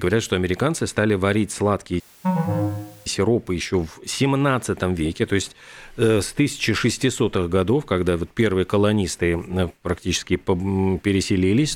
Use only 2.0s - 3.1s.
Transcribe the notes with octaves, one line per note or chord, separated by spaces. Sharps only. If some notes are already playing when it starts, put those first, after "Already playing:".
F#3
E3
G#2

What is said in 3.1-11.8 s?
сиропы еще в 17 веке, то есть э, с 1600-х годов, когда вот первые колонисты э, практически переселились